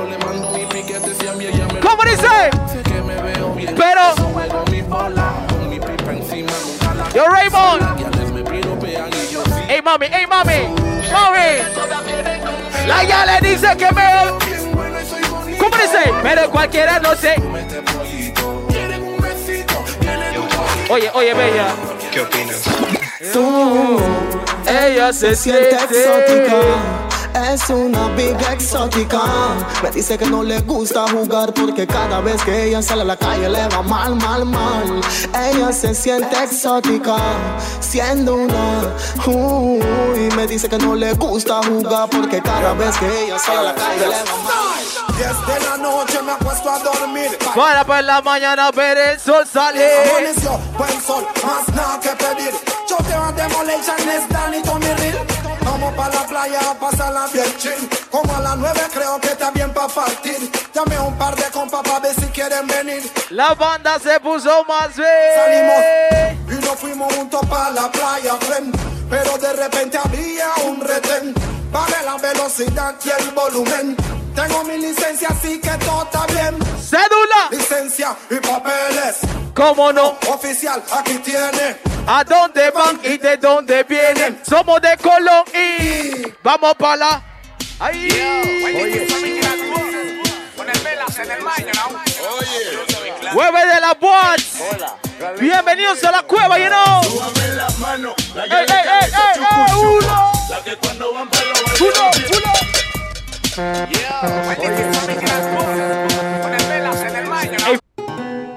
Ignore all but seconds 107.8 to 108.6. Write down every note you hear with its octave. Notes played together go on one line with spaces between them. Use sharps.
G#4
D#3
B3